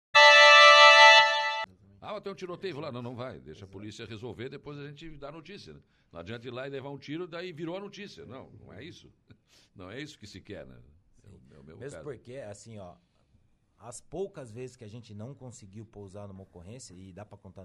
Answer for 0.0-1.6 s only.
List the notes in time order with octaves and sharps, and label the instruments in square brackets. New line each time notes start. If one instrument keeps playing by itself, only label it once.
[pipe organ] D5 E5 A5 D6 E6